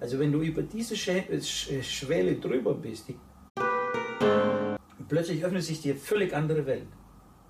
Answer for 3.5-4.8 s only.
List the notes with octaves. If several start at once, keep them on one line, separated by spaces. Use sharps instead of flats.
G4 B4
A#4
G#2 D3 A3 C4